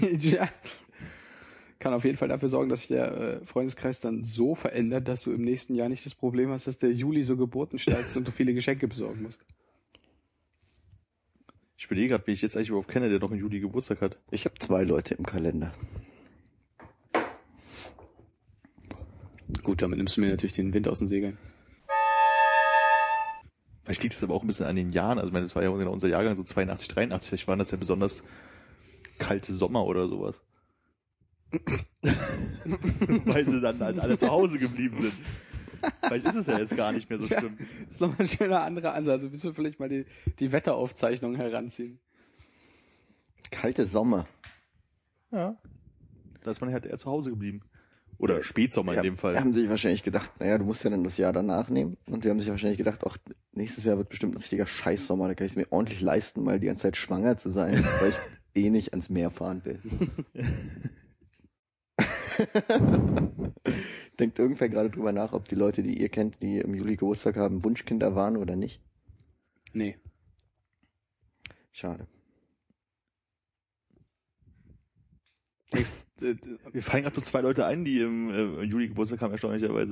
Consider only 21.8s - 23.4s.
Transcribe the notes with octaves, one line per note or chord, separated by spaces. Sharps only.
C#5 D#5 A5